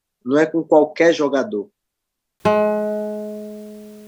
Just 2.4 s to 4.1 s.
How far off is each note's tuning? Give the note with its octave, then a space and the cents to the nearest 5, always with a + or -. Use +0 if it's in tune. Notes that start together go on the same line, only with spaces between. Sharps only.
G#3 +30